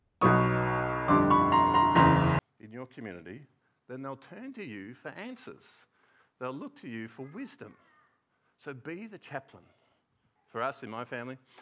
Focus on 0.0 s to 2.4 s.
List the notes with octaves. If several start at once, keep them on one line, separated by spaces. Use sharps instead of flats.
B1 B2 F#3 B3 C#6 D#6
G1 F2 D3 G3 C6 D6
B5 C#6
A#5 C6
A#5 C6
F#1 E2 C#3 A#5 C6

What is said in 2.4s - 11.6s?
in your community, then they'll turn to you for answers. They'll look to you for wisdom. So be the chaplain. For us in my family,